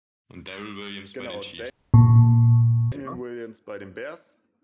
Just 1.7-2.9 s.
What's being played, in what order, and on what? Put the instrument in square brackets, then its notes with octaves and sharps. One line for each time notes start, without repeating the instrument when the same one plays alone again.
[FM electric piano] A#2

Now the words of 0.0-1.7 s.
Und Daryl Williams genau, bei den Chiefs.